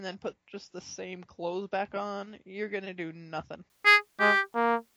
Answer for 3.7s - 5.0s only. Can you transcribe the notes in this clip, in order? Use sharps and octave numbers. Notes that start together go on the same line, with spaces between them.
G#4
G#3 G4
A#3